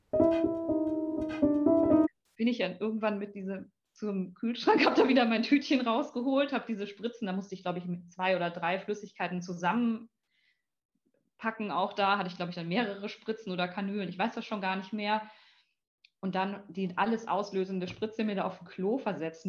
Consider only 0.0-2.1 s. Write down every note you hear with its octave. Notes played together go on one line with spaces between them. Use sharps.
D#5
E4 E5
E4 E5
D#4 D#5
D#4 D#5
D4 D5
E4 E5
E5
D#4 D#5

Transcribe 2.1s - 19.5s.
bin ich dann irgendwann mit diesem zum Kühlschrank, habe da wieder mein Tütchen rausgeholt, habe diese Spritzen, da musste ich, glaube ich, mit zwei oder drei Flüssigkeiten zusammenpacken. Auch da hatte ich, glaube ich, dann mehrere Spritzen oder Kanülen. Ich weiß das schon gar nicht mehr. Und dann die alles auslösende Spritze mir da auf dem Klo versetzen.